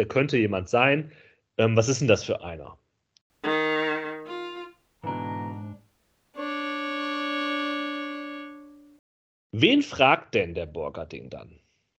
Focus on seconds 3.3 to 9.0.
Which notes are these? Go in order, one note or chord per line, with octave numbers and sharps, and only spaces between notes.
D#3
F4
G#2 B2 D3 E3 D4 A#5
D4 C#5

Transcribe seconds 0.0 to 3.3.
der könnte jemand sein. Ähm, was ist denn das für einer?